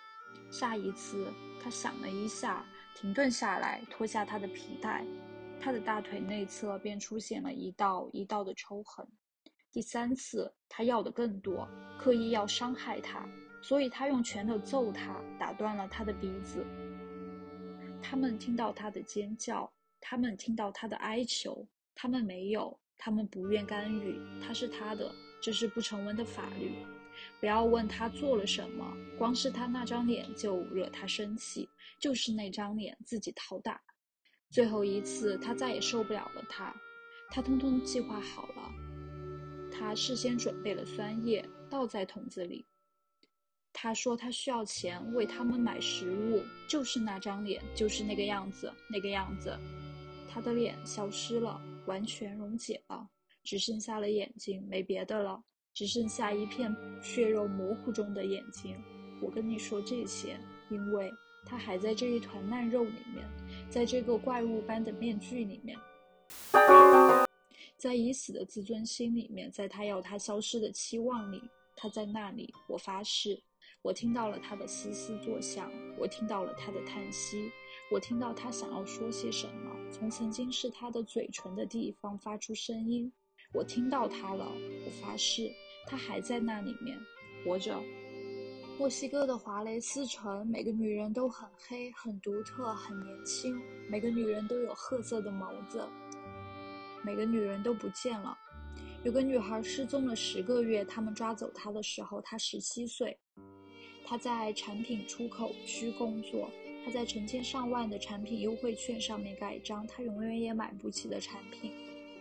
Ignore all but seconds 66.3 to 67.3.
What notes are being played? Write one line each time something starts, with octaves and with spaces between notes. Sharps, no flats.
G#4 D5 G5 A#5
C#4 F#4 C#5 D5
C5
C4 G5 A5
B3 C5 A#5